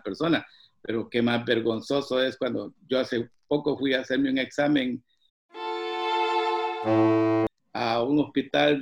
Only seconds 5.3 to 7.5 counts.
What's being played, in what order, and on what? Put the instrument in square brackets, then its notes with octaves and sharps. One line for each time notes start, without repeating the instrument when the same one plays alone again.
[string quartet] F4 A4 F#5
[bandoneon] A2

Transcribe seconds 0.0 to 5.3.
personas, pero qué más vergonzoso es cuando yo hace poco fui a hacerme un examen